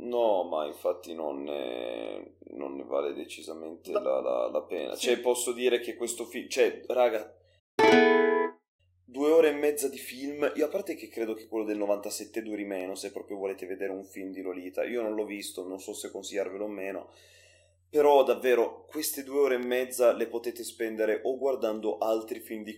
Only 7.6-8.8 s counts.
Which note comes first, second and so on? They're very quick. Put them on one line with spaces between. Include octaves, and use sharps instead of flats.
A4 E4 G#4 B3